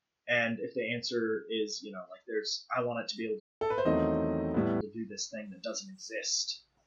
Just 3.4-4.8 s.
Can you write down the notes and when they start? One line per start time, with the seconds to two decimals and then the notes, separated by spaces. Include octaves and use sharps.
3.61 A4
3.70 B4
3.78 C5
3.85 E2 D#3 F#3 A3 C4 D#5
4.54 A2 G3 B3